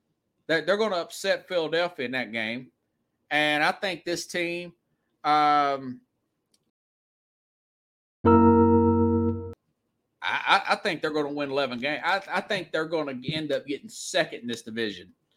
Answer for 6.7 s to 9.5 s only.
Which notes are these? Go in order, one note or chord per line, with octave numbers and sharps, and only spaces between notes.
F#2 A#3 E4 A#4 A#5 E6